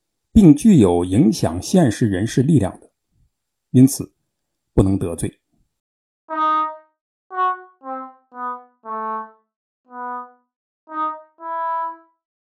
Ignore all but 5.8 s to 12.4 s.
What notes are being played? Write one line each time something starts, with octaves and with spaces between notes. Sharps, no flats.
D#4
F#4
C4
B3
A3
B3
D#4
E4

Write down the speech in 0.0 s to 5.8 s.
并具有影响现实人事力量的，因此不能得罪，